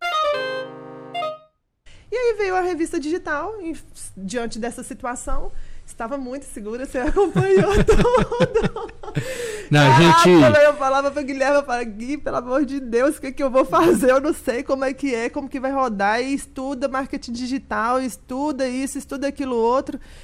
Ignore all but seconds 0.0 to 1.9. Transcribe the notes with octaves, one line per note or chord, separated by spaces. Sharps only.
F5
D#5
D5
C3 D#3 G#4 C5
F5
D#5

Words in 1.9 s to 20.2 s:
E aí veio a revista digital, em- diante dessa situação. Estava muito segura, você acompanhou tudo. Não, a Caraca, gente eu falava pra Guilherme, eu falava, Gui, pelo amor de Deus, o que, que eu vou fazer? Eu não sei como é que é, como que vai rodar. E estuda marketing digital, estuda isso, estuda aquilo outro,